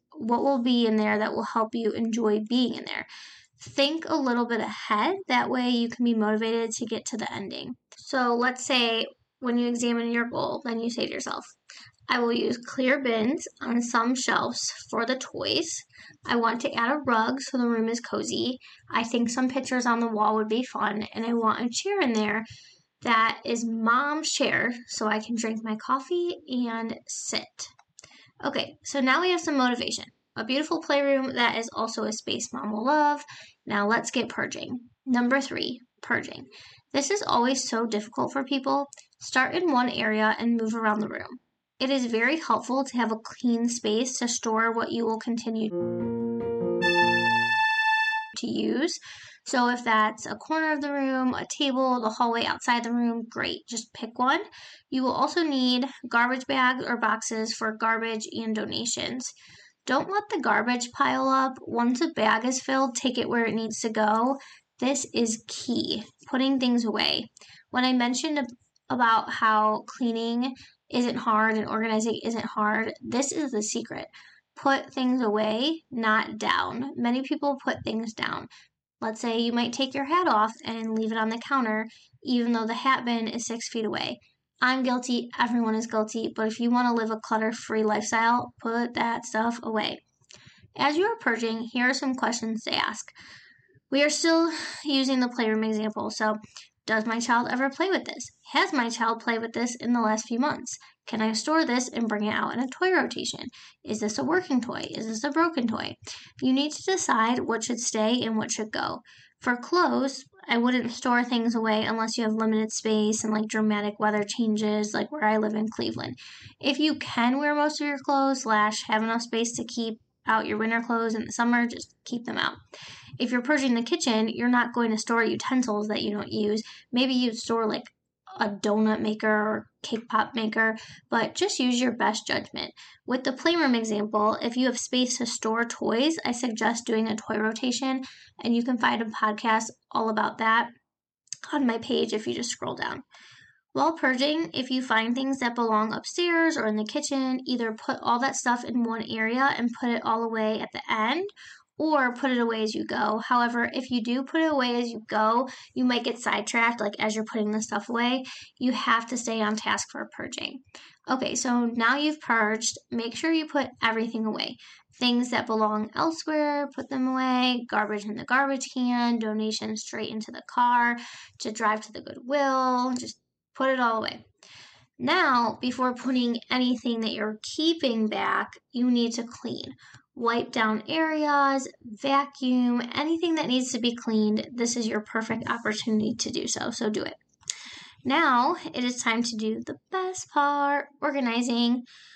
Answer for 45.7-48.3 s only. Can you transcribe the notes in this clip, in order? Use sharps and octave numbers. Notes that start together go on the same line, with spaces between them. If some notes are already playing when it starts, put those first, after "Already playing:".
Already playing: F3
A#2
A#3
A#2
A#3
F3
F3 A5
A#2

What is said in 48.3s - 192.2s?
to use. So, if that's a corner of the room, a table, the hallway outside the room, great. Just pick one. You will also need garbage bags or boxes for garbage and donations. Don't let the garbage pile up. Once a bag is filled, take it where it needs to go. This is key, putting things away. When I mentioned about how cleaning isn't hard and organizing isn't hard, this is the secret. Put things away, not down. Many people put things down. Let's say you might take your hat off and leave it on the counter, even though the hat bin is six feet away. I'm guilty, everyone is guilty, but if you want to live a clutter free lifestyle, put that stuff away. As you are purging, here are some questions to ask. We are still using the playroom example, so does my child ever play with this? Has my child played with this in the last few months? Can I store this and bring it out in a toy rotation? Is this a working toy? Is this a broken toy? You need to decide what should stay and what should go. For clothes, I wouldn't store things away unless you have limited space and like dramatic weather changes, like where I live in Cleveland. If you can wear most of your clothes, slash, have enough space to keep out your winter clothes in the summer, just keep them out. If you're purging the kitchen, you're not going to store utensils that you don't use. Maybe you store like a donut maker or cake pop maker, but just use your best judgment. With the playroom example, if you have space to store toys, I suggest doing a toy rotation, and you can find a podcast all about that on my page if you just scroll down. While purging, if you find things that belong upstairs or in the kitchen, either put all that stuff in one area and put it all away at the end, or put it away as you go. However, if you do put it away as you go, you might get sidetracked, like as you're putting the stuff away. You have to stay on task for purging. Okay, so now you've purged, make sure you put everything away. Things that belong elsewhere, put them away. Garbage in the garbage can, donations straight into the car, to drive to the Goodwill, just put it all away. Now, before putting anything that you're keeping back, you need to clean wipe down areas, vacuum, anything that needs to be cleaned, this is your perfect opportunity to do so. So do it. Now it is time to do the best part organizing.